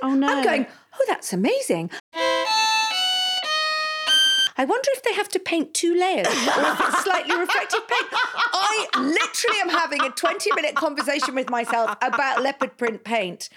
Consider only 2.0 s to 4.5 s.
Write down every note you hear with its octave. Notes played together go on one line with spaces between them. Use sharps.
E4 C5
A5 E6
F#5
D#5
G6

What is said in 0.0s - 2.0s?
Oh, no. I'm going. Oh, that's amazing.